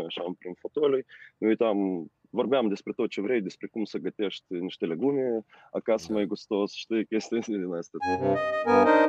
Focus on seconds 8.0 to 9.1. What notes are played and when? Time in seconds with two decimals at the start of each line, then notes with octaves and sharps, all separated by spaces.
8.01 F#2 G#5
8.17 G2 C3
8.34 D#5
8.52 D#5
8.66 G2 B3 A#4 G#5
8.85 D4 D#4 A#4 C5 D#5